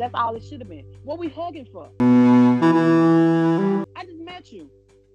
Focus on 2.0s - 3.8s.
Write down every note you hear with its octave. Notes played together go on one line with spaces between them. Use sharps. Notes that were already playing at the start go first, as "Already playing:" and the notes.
Already playing: B2
E3
E3
G3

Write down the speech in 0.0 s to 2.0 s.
That's all it should have been. What we hugging for?